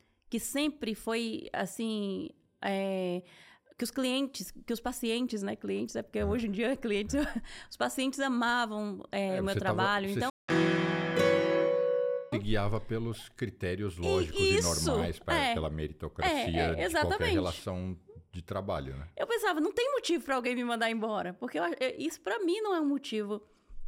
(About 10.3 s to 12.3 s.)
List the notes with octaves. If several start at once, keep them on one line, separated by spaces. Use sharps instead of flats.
G1 E3 F#3
B4 C#5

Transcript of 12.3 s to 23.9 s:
se guiava pelos critérios lógicos e, isso, normais, pra, é. pela meritocracia É, é, de qualquer relação de trabalho, né? Eu pensava, não tem motivo para alguém me mandar embora, porque eu eu- isso para mim não é um motivo